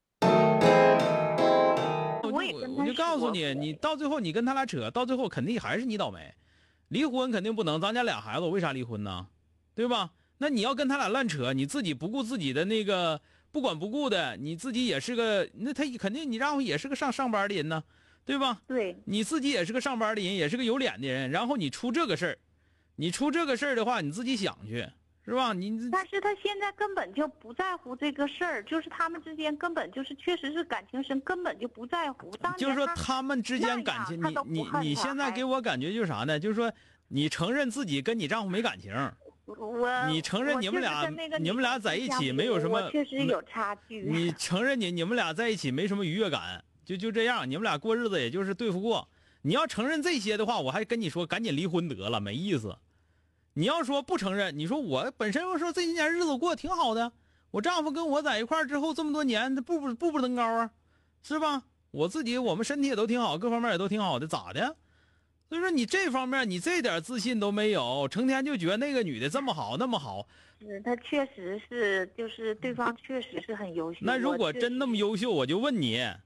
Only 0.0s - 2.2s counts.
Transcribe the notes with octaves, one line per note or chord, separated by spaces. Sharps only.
D#3 F#3 A3
E3 G#3 C4 E4
D#3
G#3 C4 E4
D#3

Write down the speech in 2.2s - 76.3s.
我就我就告诉你，你到最后你跟他俩扯，到最后肯定还是你倒霉。离婚肯定不能，咱家俩孩子，我为啥离婚呢？对吧？那你要跟他俩乱扯，你自己不顾自己的那个不管不顾的，你自己也是个，那他肯定你丈夫也是个上上班的人呢，对吧？对，你自己也是个上班的人，也是个有脸的人，然后你出这个事儿，你出这个事儿的话，你自己想去，是吧？你但是他现在根本就不在乎这个事儿，就是他们之间根本就是确实是感情深，根本就不在乎。当就是说他他们之间感情，你你你现在给我感觉就是啥呢？就是说你承认自己跟你丈夫没感情，我你承认你们俩你们俩在一起没有什么确实有差距。你承认你你们俩在一起没什么愉悦感，就就这样，你们俩过日子也就是对付过。你要承认这些的话，我还跟你说赶紧离婚得了，没意思。你要说不承认，你说我本身我说这些年日子过得挺好的，我丈夫跟我在一块儿之后这么多年，他步步步步登高啊，是吧？我自己我们身体也都挺好，各方面也都挺好的，咋的？所以说你这方面你这点自信都没有，成天就觉得那个女的这么好那么好，是她确实是，就是对方确实是很优秀。那如果真那么优秀，我就问你，